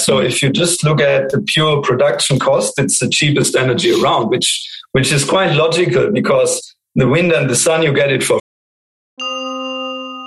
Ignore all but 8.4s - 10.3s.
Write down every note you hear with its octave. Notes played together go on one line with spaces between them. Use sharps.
C4 D#6 F7